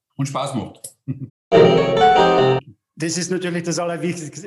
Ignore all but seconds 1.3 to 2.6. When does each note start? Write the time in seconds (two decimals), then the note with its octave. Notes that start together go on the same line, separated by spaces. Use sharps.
1.52 F#2 A2 C3 D#3 G#3
1.65 C4
1.77 C#5
1.97 A4 F#5
2.16 C4 D#4 G4 C5
2.38 C3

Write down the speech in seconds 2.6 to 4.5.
Das ist natürlich das Allerwichtigste.